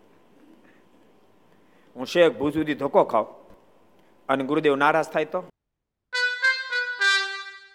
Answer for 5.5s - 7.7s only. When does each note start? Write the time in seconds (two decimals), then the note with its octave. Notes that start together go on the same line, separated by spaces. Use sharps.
6.13 B4
6.43 C5
6.71 B4
7.00 G4